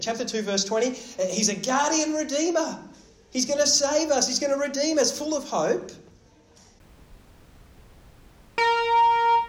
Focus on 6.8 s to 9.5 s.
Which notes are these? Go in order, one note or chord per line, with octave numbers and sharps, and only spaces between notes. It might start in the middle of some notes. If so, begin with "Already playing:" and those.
A#4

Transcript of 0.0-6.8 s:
Chapter 2, verse 20. He's a guardian redeemer. He's going to save us. He's going to redeem us, full of hope.